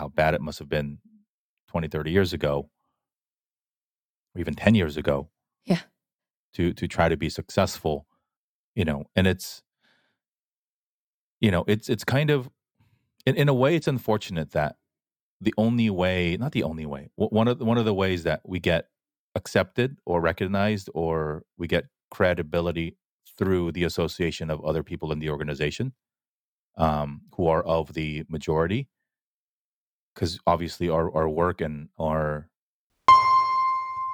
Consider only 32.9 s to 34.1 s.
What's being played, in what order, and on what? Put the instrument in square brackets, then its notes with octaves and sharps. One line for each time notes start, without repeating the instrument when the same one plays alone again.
[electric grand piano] C6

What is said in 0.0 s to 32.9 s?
how bad it must have been 20, 30 years ago, or even 10 years ago. Yeah. To to try to be successful, you know, and it's you know, it's it's kind of in, in a way it's unfortunate that the only way, not the only way, one of one of the ways that we get accepted or recognized or we get credibility through the association of other people in the organization um, who are of the majority because obviously our, our work and our